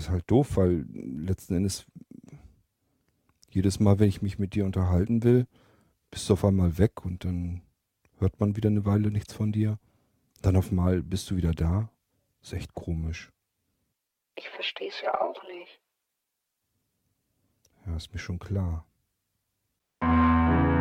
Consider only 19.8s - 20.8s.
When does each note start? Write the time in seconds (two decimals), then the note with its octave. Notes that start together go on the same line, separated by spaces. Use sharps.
20.02 E2 C6
20.47 C#3 E3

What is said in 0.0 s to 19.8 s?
ist halt doof, weil letzten Endes jedes Mal, wenn ich mich mit dir unterhalten will, bist du auf einmal weg und dann hört man wieder eine Weile nichts von dir. Dann auf einmal bist du wieder da. Ist echt komisch. ich verstehe es ja auch nicht. Ja, ist mir schon klar.